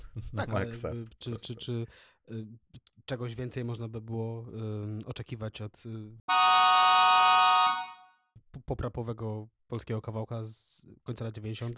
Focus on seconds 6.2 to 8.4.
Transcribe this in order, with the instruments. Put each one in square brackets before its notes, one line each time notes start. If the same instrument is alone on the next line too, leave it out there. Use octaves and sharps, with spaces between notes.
[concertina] F#5 A#5 C#6 D#6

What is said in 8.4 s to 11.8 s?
poprapowego polskiego kawałka z końca lat 90.?